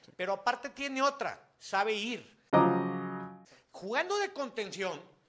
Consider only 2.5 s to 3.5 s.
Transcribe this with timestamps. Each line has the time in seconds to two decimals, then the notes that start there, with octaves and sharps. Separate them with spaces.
2.53 C#3 F3 F#3 D#5 A#5 D6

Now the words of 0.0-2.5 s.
Pero aparte tiene otra, sabe ir.